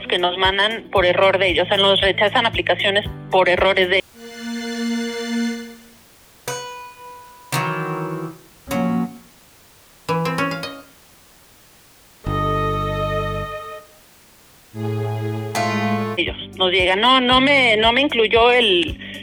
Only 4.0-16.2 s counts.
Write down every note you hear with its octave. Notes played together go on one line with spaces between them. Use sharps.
A#3 F#6 A6 C7
B4
D#3 E3 F#3
F3 F#3 A#3 C#4
E3
C4
C#4
F5
D#5
G1 A4 D#5
A2 G#4
A2 G#3 A3 F4